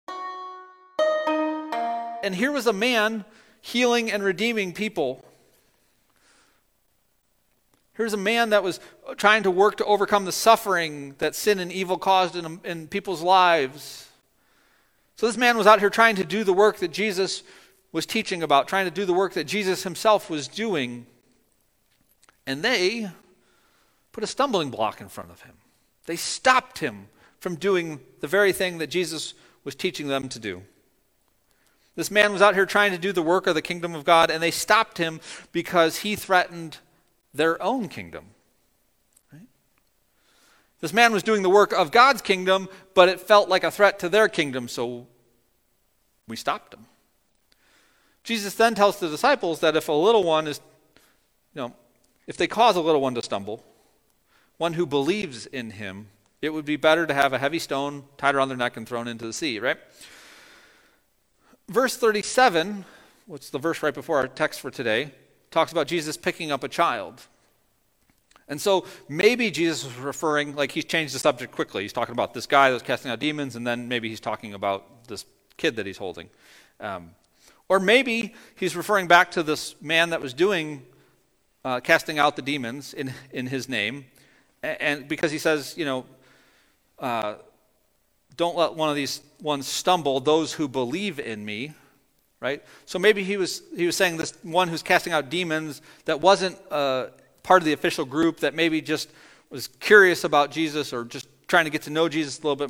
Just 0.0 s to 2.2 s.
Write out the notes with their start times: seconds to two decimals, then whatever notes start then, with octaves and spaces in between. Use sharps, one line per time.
0.08 F#4
0.99 D#5
1.27 D#4
1.72 A#3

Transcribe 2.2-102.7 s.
And here was a man healing and redeeming people. Here's a man that was trying to work to overcome the suffering that sin and evil caused in, in people's lives. So this man was out here trying to do the work that Jesus was teaching about, trying to do the work that Jesus himself was doing. And they put a stumbling block in front of him. They stopped him from doing the very thing that Jesus was teaching them to do. This man was out here trying to do the work of the kingdom of God, and they stopped him because he threatened their own kingdom. This man was doing the work of God's kingdom, but it felt like a threat to their kingdom, so we stopped him. Jesus then tells the disciples that if a little one is, you know, if they cause a little one to stumble, one who believes in him, it would be better to have a heavy stone tied around their neck and thrown into the sea, right? verse 37, which is the verse right before our text for today, talks about Jesus picking up a child. And so maybe Jesus was referring, like he's changed the subject quickly. He's talking about this guy that's casting out demons, and then maybe he's talking about this kid that he's holding. Um, or maybe he's referring back to this man that was doing, uh, casting out the demons in, in his name. And, and because he says, you know, uh, don't let one of these ones stumble, those who believe in me, right? So maybe he was, he was saying this one who's casting out demons that wasn't uh, part of the official group, that maybe just was curious about Jesus or just trying to get to know Jesus a little bit